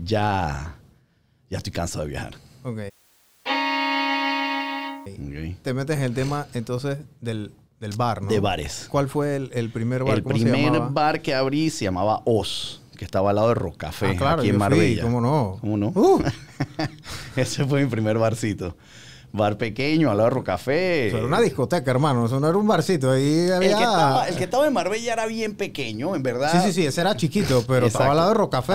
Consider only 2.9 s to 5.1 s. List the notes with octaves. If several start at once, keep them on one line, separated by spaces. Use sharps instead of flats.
C#4 D#4